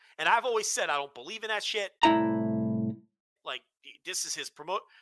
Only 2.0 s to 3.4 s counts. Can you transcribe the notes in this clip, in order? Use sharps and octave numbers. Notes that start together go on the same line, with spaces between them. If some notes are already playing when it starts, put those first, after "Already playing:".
C2 A2 E4 E5 A#5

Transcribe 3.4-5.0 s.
Like this is his promote.